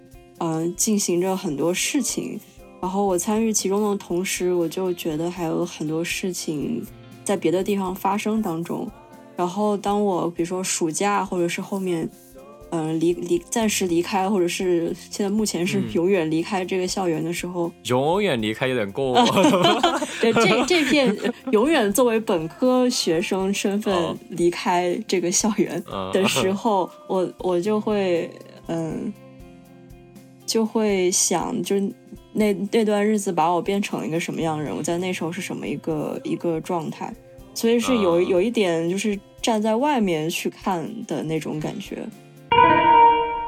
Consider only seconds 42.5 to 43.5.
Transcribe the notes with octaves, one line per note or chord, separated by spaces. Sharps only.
A#4
B4
E4
D#4
A#4